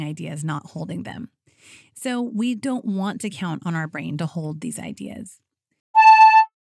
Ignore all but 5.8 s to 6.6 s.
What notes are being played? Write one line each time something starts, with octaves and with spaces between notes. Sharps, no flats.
A5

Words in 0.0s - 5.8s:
ideas, not holding them. So we don't want to count on our brain to hold these ideas.